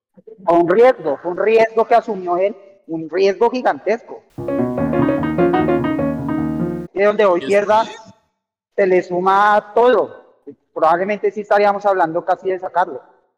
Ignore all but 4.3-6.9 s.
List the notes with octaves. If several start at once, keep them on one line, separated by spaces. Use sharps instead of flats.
C#2
C#4
B2
D#2 C#4
C#4 F4
C#3 D#4
C#4
D#2
D#4
F3 C#4 F4
D#4 F#4
D#2
C#4 F4
C#3
D#4
D#2 C#4
C#3
D#4
D#2
F3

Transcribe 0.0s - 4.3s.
Fue un riesgo, fue un riesgo que asumió él, un riesgo gigantesco.